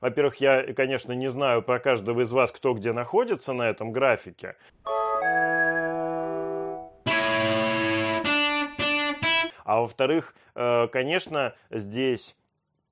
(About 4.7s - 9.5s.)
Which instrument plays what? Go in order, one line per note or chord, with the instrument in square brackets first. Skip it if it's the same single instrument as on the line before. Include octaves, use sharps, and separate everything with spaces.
[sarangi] A4 [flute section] C#5 E5 D#6 [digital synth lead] C#6
[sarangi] E3 [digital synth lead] F#5 [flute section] G#6
[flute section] G4
[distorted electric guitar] E4 C#5
D4
D4
E4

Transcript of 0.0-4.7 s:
Во-первых, я, конечно, не знаю про каждого из вас, кто где находится на этом графике.